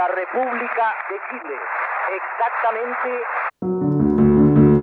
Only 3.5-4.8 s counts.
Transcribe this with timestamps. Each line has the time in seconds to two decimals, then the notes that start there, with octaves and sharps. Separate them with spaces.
3.62 F#3
3.81 D3
3.99 D2
4.18 D2
4.37 D3
4.56 D2